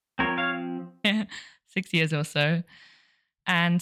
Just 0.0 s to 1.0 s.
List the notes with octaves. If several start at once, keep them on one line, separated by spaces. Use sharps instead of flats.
F3 C4 A#4 C#5
C#5 F5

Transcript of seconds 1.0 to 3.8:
six years or so. And